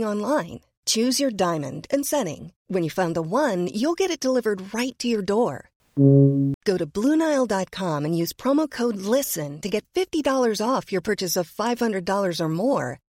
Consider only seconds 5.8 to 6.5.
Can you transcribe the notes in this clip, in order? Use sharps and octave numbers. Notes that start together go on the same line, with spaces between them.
C#3